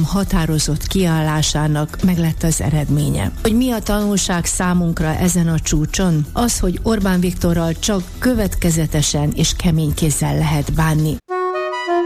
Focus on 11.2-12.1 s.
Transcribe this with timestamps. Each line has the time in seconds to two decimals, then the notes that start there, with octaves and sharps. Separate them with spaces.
11.30 F#4
11.54 D#5
11.72 B5
11.88 F4